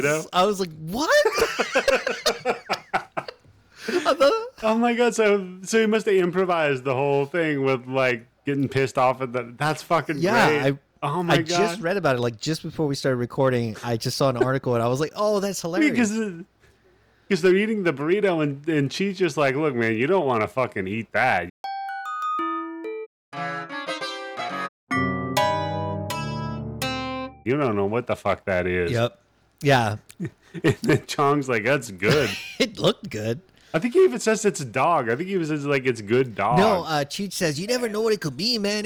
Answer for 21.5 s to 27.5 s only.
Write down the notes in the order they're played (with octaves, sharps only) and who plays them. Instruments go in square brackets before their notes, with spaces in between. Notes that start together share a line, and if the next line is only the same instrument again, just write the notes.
[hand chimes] G5
F#6
D#6
D#6
E4
A4
[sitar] C#3 E3
C#4 D4
D#4 C5 E5
E4 G4 C5
A#2 E5
F#2 C#3 E4
[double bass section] F#2 C3 [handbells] C4 D6 B6
[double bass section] G2 D#3 [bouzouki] B4 [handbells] D5 D#5 G#5
[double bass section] D2 A#2 [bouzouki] E4
[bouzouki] C4